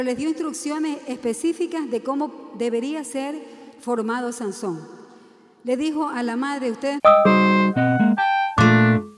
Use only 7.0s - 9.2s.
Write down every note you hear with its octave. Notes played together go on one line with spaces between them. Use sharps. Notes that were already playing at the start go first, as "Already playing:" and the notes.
D#5 G5 D#6 E6
G3 D#4 F#4 G#4 C5
B2 C4 D#5 F#5
G#3 A#3
G5 A5
A#2 A3 D4 D6